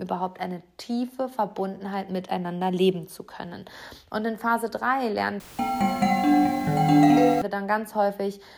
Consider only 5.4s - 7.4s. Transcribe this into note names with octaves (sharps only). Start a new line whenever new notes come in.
B3 G5
G3 G5
G3 F#5
D4
G3
D#3
G5
D4 F#5
F5
B3
B4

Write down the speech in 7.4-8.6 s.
wir dann ganz häufig